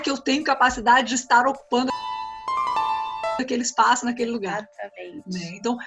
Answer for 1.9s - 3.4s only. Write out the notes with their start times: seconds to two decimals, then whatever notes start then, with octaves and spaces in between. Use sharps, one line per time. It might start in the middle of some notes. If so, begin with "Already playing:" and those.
Already playing: A5 B5
2.48 C6
2.57 D6
2.67 B5
2.76 A5
3.23 E5